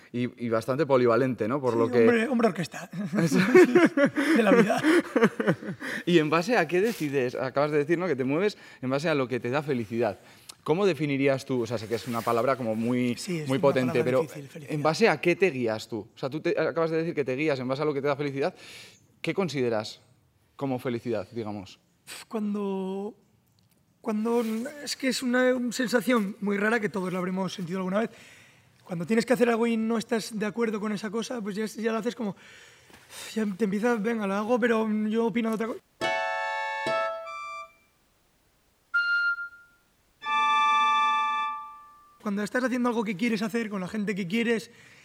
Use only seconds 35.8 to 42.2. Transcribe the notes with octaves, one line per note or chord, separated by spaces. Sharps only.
C#5 E5 F#5 A5
E5
D6
F6
A5 D6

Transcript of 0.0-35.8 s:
y, y bastante polivalente, ¿no? Por lo que... hombre, hombre orquesta de la vida. ¿Y en base a qué decides? Acabas de decir ¿no? que te mueves en base a lo que te da felicidad. ¿Cómo definirías tú? O sea, sé que es una palabra como muy, Sí, muy potente, pero difícil. ¿en base a qué te guías tú? O sea, tú te- acabas de decir que te guías en base a lo que te da felicidad. ¿Qué consideras como felicidad, digamos? Cuando, cuando es que es una sensación muy rara que todos la habremos sentido alguna vez. Cuando tienes que hacer algo y no estás de acuerdo con esa cosa, pues ya, ya lo haces como, ya te empiezas, venga, lo hago, pero yo opino de otra cosa.